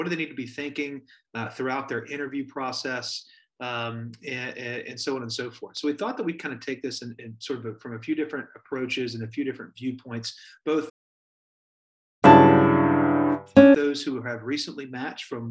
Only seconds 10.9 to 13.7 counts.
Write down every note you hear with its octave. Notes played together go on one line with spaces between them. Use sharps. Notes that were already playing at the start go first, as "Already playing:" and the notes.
G2 C#3 F#3 D4 E4 A5
C#4 D4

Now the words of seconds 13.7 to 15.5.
those who have recently matched from